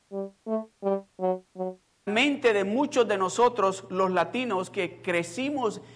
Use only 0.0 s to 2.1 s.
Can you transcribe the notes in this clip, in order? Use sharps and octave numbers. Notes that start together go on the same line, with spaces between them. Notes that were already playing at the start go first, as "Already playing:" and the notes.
G3
A3
G3
F#3
F#3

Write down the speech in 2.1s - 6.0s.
mente de muchos de nosotros, los latinos que crecimos